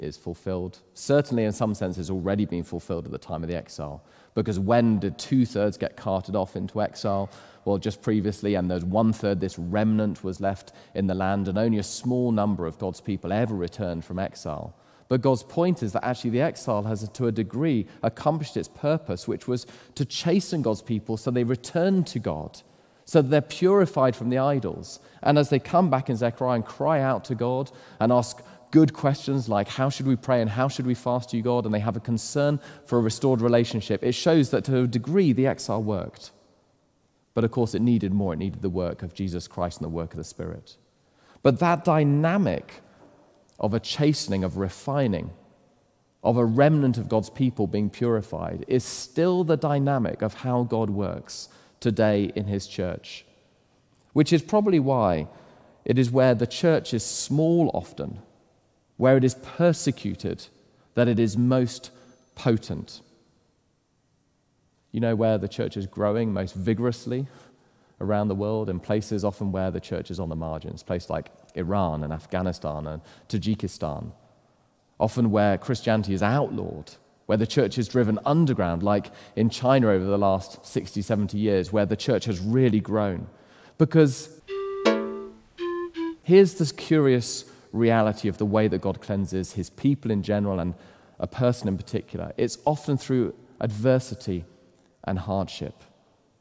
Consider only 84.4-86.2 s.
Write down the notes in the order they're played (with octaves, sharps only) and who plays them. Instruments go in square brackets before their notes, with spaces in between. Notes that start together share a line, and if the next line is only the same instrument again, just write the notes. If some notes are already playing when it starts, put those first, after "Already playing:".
[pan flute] G4
[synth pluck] A3 E4 A#4 C#5
[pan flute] F4
E4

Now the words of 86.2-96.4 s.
here's this curious reality of the way that God cleanses his people in general and a person in particular. It's often through adversity and hardship.